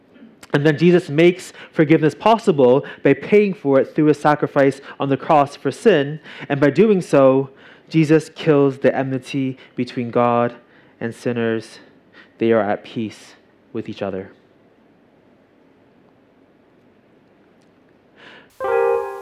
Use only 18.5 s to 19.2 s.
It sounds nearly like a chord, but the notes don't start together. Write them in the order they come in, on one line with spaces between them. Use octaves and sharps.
C5 G4 A#4 G#5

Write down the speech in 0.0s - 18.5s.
And then Jesus makes forgiveness possible by paying for it through a sacrifice on the cross for sin. And by doing so, Jesus kills the enmity between God and sinners. They are at peace with each other.